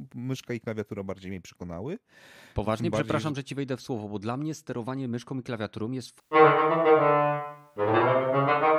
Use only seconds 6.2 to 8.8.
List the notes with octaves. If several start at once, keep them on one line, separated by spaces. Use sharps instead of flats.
D#3
D3
D#3
E3
D#3
D3
G#2
A2
A#2
B2
C3
C3
C#3
D3
D#3